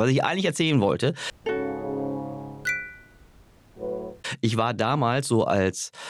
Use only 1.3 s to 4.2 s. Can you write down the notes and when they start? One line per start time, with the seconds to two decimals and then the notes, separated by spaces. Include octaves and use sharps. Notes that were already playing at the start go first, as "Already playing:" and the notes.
1.46 G#2 C#3 F#4 A4
2.65 F#6 B6 D7
3.77 A2 F#3 B4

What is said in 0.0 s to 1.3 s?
Was ich eigentlich erzählen wollte,